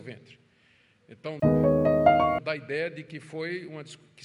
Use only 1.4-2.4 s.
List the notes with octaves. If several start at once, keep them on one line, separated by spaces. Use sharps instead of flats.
D#2 D#3 G#3 B3 D#4 D#5
C#5
D#5
F5
C#6